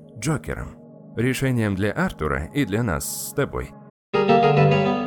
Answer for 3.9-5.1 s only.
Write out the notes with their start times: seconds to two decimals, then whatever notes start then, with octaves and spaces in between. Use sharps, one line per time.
4.14 G3 G#4 A#4
4.28 A#3 G4 A4
4.43 D3 G#4 A#4
4.57 G2 A4 B4
4.71 G3 B4 C#5
4.86 B3